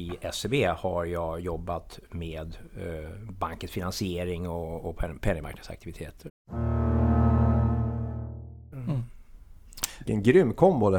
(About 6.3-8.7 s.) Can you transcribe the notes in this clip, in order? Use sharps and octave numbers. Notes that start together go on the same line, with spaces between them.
D#2 A#2 A3